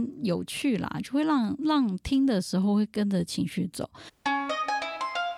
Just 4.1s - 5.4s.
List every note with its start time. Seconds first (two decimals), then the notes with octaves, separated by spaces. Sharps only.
4.26 C#4
4.49 D#5
4.68 G#5
4.82 E4
5.01 C6
5.15 F5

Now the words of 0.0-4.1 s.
有趣啦，就会让让听的时候会跟着情绪走，